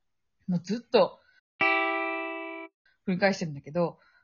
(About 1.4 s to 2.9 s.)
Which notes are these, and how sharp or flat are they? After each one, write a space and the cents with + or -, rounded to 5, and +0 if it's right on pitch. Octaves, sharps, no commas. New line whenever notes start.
E4 +0 G4 +0